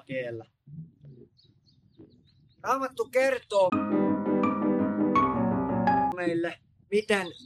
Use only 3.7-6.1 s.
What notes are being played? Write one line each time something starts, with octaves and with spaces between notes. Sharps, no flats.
G#2 D#6
D#3 G3 B3
G#2
D#3 G3 B3
G#2 D6
D#3 G3 B3
G#2
D#3 G3 B3
C2 C#6
A#2 F#3
C2
A#2 F#3
C2 G#5